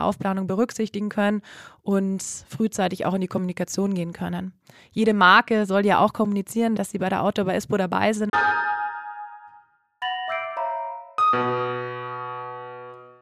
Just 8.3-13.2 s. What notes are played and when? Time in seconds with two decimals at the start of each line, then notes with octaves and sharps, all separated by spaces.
8.33 G#5 A#5 D#6 F6 G6 A6
10.02 F#5 B5 A6 A#6 F7 F#7
10.28 E5 D6 E6 G6 C7 D7
10.57 C#5 E5 F5 A#5 B5
11.18 D#6
11.33 B2